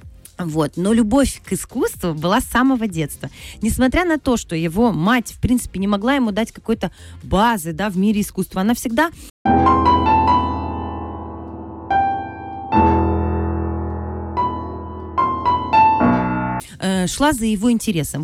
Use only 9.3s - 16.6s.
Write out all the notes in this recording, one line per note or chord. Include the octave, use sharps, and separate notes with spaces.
E1 E2 C3 G5
C6
B5
A5
B5
G5
E1 E2 B2 A5
B5
C6
B5
A5
B1 B2